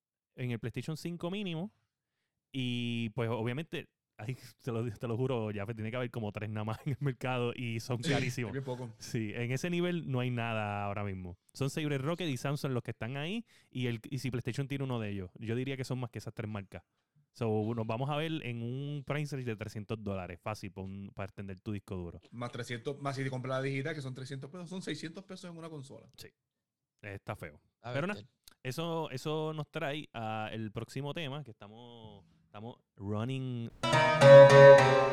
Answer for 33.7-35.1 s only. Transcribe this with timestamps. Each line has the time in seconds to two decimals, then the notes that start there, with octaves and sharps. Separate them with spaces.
33.83 E4
33.93 D#3 D#4
34.21 C#3 C#4
34.50 C#3 C#4
34.78 C3 C4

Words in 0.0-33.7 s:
en el PlayStation 5 mínimo. Y pues obviamente, ay, te, lo, te lo juro, ya tiene que haber como tres nada más en el mercado y son Sí, carísimos. poco. Sí, en ese nivel no hay nada ahora mismo. Son Sabre Rocket y Samsung los que están ahí. Y, el, y si PlayStation tiene uno de ellos, yo diría que son más que esas tres marcas. So, nos vamos a ver en un price range de 300 dólares, fácil, para, un- para extender tu disco duro. Más 300, más si te compras la digital, que son 300 pesos, son 600 pesos en una consola. Está feo. A Pero ver, nada, eso, eso nos trae al próximo tema, que estamos, estamos running.